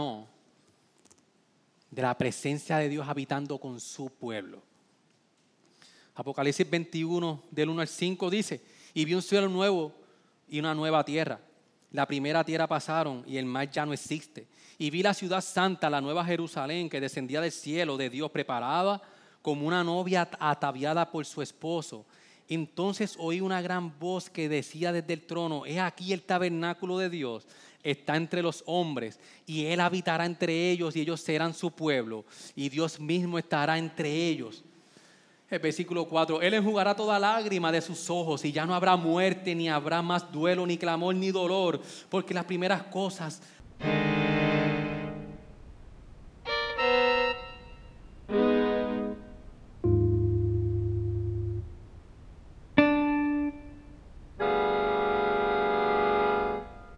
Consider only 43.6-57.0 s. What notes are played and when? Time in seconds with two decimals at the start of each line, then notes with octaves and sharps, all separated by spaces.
43.81 D3 D#3 G#3
46.46 A#4 D5
46.78 B3 C5 A#5 E6
48.31 G#3 B3 D#4
49.84 D#2 G#2 F4
52.78 D4
54.40 D2 G3 B3 G#4 F5